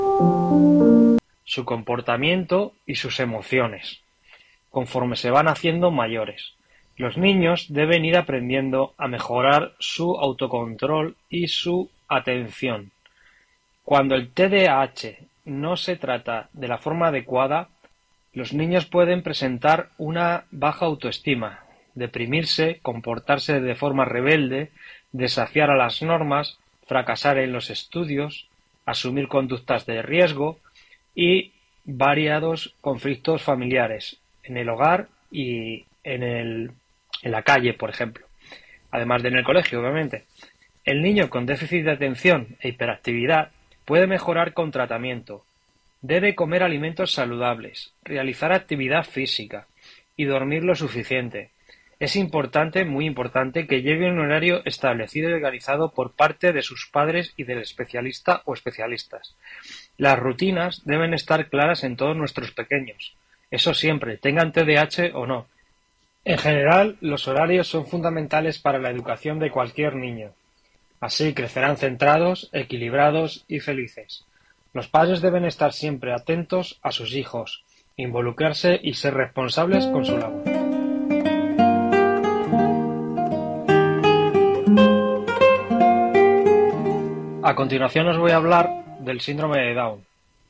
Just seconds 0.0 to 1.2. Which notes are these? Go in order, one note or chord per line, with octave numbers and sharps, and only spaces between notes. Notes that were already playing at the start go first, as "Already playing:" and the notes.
Already playing: G4
F3
D4
A#3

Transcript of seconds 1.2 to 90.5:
su comportamiento y sus emociones, conforme se van haciendo mayores. Los niños deben ir aprendiendo a mejorar su autocontrol y su atención. Cuando el TDAH no se trata de la forma adecuada, los niños pueden presentar una baja autoestima, deprimirse, comportarse de forma rebelde, desafiar a las normas, fracasar en los estudios, asumir conductas de riesgo y variados conflictos familiares en el hogar y en el en la calle, por ejemplo, además de en el colegio, obviamente. El niño con déficit de atención e hiperactividad puede mejorar con tratamiento. Debe comer alimentos saludables, realizar actividad física y dormir lo suficiente. Es importante, muy importante, que lleve un horario establecido y organizado por parte de sus padres y del especialista o especialistas. Las rutinas deben estar claras en todos nuestros pequeños. Eso siempre, tengan TDAH o no. En general, los horarios son fundamentales para la educación de cualquier niño. Así crecerán centrados, equilibrados y felices. Los padres deben estar siempre atentos a sus hijos, involucrarse y ser responsables con su labor. A continuación os voy a hablar del síndrome de Down.